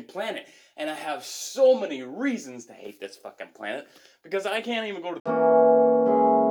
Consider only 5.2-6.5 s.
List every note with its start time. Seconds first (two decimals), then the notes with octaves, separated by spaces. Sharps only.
5.25 E3 A#3 C#4 F#4
6.06 G#3 C#4 E4 G#4